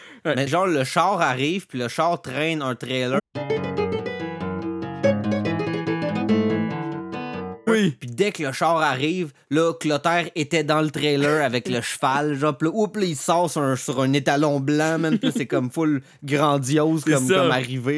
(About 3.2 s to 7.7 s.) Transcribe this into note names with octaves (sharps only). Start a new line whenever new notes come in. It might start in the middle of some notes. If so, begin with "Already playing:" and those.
C#3 D4
A4
F#2
B4
F#2 G#4
A4
F#2
B4
E3
F#2
F#2
C#3
G#2 C#5
G#2
C#5
E3 B4
G#4
E3
G#4
E3 A4
D4
G#2
B3
G#2 A3
E3
D3
F#2
D3 B3
F#2